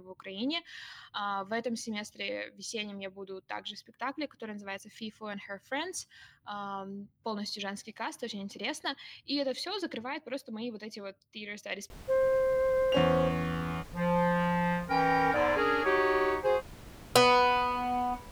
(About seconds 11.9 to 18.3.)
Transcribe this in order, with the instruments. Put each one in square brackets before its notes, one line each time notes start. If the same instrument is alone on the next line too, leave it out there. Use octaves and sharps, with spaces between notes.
[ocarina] C5
[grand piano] E2 C#4 F7
[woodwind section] F3
E3 C#4 A#4 G5
E2 G#2 D3 D5
C#4 D4 G#4 A#4
D#4 F#4 G4 C#5
F#4 G#4 C5
[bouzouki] B3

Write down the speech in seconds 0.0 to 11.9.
в Украине. В этом семестре весеннем я буду также в спектакле, который называется FIFO and Her Friends, полностью женский каст, очень интересно. И это все закрывает просто мои вот эти вот theater studies